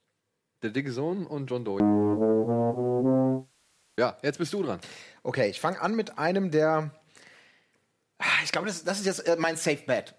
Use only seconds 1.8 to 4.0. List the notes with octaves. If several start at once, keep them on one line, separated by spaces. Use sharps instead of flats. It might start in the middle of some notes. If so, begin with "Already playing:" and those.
Already playing: G#2
A2
A#2
B2
C3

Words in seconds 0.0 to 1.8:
der dicke Sohn und John Doe.